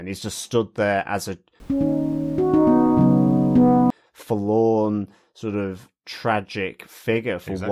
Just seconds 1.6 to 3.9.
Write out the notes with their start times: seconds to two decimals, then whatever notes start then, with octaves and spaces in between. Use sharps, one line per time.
1.70 C#4
1.80 D#3 A#3 D#4
2.38 F#4
2.54 D#4
2.67 B3
2.97 C#3 F#3 B3
3.55 B3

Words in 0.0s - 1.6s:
And he's just stood there as a